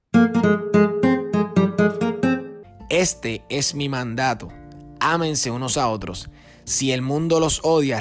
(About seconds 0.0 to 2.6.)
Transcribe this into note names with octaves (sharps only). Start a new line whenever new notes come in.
A#3
A#3
G#3
G#3
C4
G#3
G3
G#3
A#3
C4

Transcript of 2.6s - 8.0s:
Este es mi mandato. Ámense unos a otros. Si el mundo los odia,